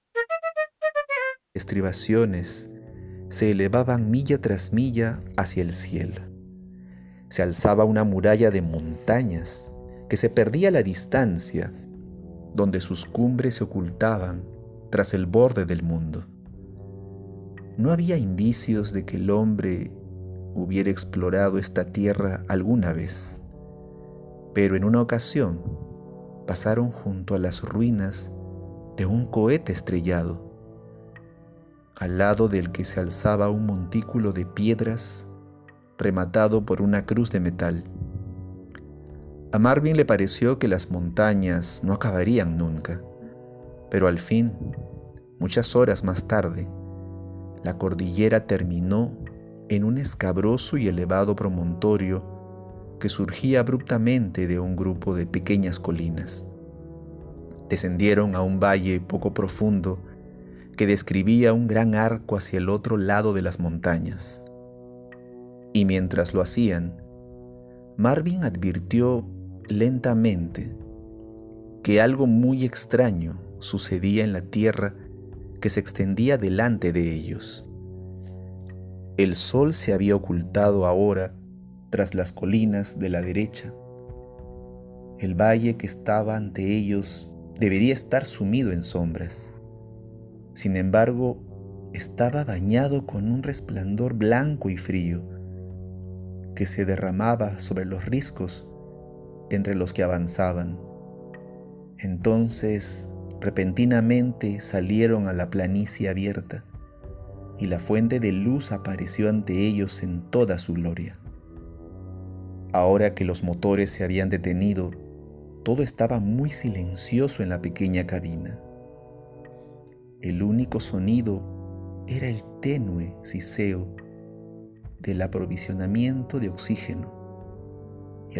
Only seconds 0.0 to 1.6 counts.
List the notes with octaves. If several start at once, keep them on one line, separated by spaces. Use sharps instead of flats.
A#4
E5
E5
D#5
D#5
D5
C#5
B4
C5